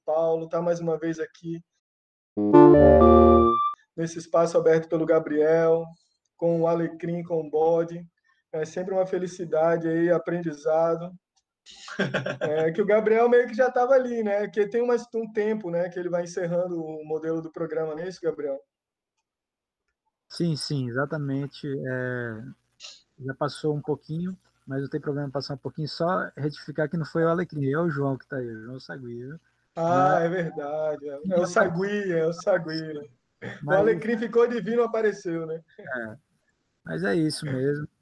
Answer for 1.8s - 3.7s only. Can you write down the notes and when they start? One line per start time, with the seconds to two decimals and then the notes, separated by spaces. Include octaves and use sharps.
2.37 G#2
2.53 D3 D4 F4
2.74 D#2 D5
3.01 A#2 D6